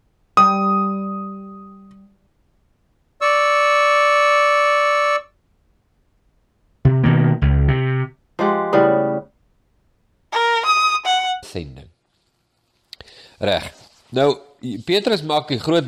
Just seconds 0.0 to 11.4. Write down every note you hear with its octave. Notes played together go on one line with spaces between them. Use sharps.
G3 D#6
D5 C#6 E6
C3
B2 D#3 A#3
C#2
C3
F3 G#3 G4 F#5
A2 C#3 G3 B3
A#4
D#6
F#5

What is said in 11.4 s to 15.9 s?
sending. Reg. Nou Petrus maak die groot